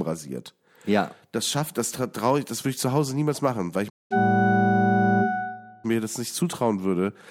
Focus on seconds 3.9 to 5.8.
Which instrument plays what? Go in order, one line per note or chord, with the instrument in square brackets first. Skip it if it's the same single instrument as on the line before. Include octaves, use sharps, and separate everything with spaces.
[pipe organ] A2 G3 [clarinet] F#5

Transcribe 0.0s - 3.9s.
rasiert. Ja. Das schafft, das tra- trau ich, das würde ich zu Hause niemals machen, weil ich